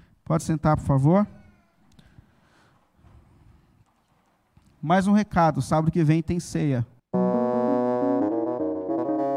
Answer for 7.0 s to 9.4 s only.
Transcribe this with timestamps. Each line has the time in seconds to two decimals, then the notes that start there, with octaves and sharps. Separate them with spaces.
7.14 B2 F#3
7.34 A#3
7.53 A#3
7.68 C#4
7.72 B3
8.02 C#4
8.21 G#2 D#4
8.30 A#2 E4
8.45 B2
8.59 F#2 D#4
8.74 F#2
8.89 C#3 E4
8.97 B2
9.04 C#3
9.09 D#4
9.18 C#3